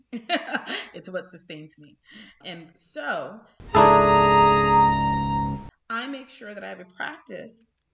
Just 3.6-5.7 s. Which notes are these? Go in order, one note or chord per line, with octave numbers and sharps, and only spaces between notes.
C#2 G#2 D4 E4 G#4 A4 A#5